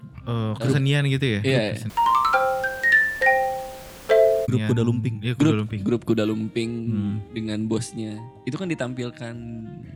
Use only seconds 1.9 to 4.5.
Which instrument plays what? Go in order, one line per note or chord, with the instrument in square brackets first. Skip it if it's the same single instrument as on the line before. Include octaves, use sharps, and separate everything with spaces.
[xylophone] A#5
C6
D6
E6
C5 G5 F6
G6
A#6
A6
C5 G5 A#6
A4 C5 E5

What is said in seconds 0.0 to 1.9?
Eh, kesenian gitu ya. Iya, Kesenian.